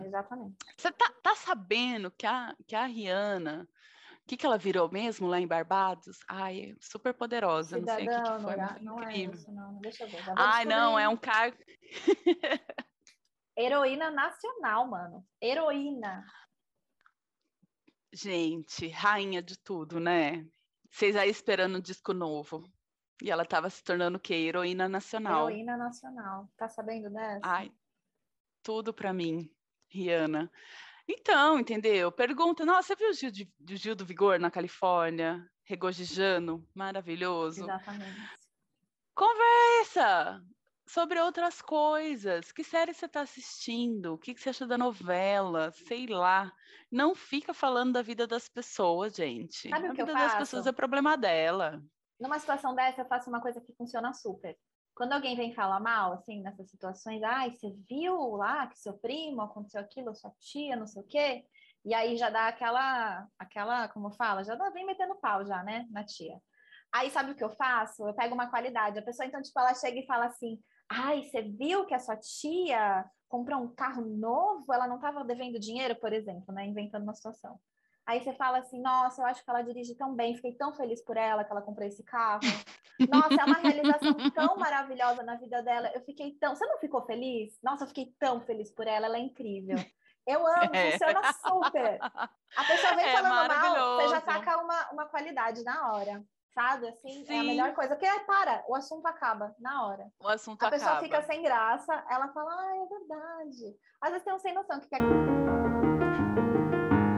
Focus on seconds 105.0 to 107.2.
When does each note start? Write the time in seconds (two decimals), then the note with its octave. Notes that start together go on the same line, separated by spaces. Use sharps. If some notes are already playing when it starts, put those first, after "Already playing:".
Already playing: D#2 A#3
105.11 D#3
105.28 C#4
105.47 D#2
105.65 A#3
105.83 D#3
106.01 F4
106.19 G#2
106.37 A#3
106.55 D#3
106.72 F4
106.91 G#2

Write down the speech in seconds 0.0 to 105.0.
Exatamente. Você tá, tá sabendo que a, que a Rihanna. O que, que ela virou mesmo lá em Barbados? Ai, super poderosa. Cidadão, não sei o que, que foi. Não, não é isso, não. Deixa eu ver. Ai, não, é um cargo. Heroína nacional, mano. Heroína. Gente, rainha de tudo, né? Vocês aí esperando um disco novo. E ela estava se tornando o quê? Heroína nacional. Heroína nacional. Tá sabendo dessa? Ai, tudo para mim, Rihanna. Então, entendeu? Pergunta, nossa, você viu o Gil, de, o Gil do Vigor na Califórnia? Regozijando? Maravilhoso. Exatamente. Conversa! Sobre outras coisas. Que série você está assistindo? O que, que, você acha da novela? Sei lá. Não fica falando da vida das pessoas, gente. Sabe a vida das pessoas é problema dela. Numa situação dessa, eu faço uma coisa que funciona super. Quando alguém vem falar mal, assim, nessas situações, ai, você viu lá que seu primo aconteceu aquilo, sua tia, não sei o quê, E aí já dá aquela, aquela, como fala, já dá, vem metendo pau já, né, na tia. Aí sabe o que eu faço? Eu pego uma qualidade. A pessoa, então, tipo, ela chega e fala assim: ai, você viu que a sua tia comprou um carro novo? Ela não estava devendo dinheiro, por exemplo, né? Inventando uma situação. Aí você fala assim: nossa, eu acho que ela dirige tão bem, fiquei tão feliz por ela que ela comprou esse carro. Nossa, é uma realização tão maravilhosa na vida dela. Eu fiquei tão. Você não ficou feliz? Nossa, eu fiquei tão feliz por ela, ela é incrível. Eu amo, é. funciona super. A pessoa vem é falando mal, você já taca uma, uma qualidade na hora sabe? Assim, Sim. é a melhor coisa. Porque, para, o assunto acaba na hora. O assunto acaba. A pessoa fica sem graça, ela fala, ah, é verdade. Às vezes tem um sem noção que quer